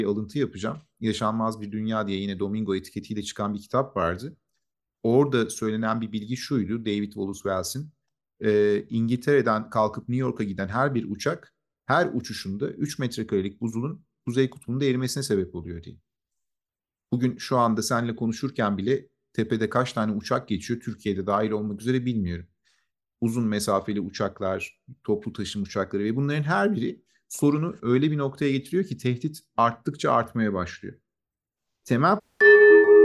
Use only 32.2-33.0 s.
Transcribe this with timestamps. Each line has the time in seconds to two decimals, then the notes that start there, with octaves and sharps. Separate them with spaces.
32.41 G#4 A6
32.55 G#4
32.70 E4
32.84 G#4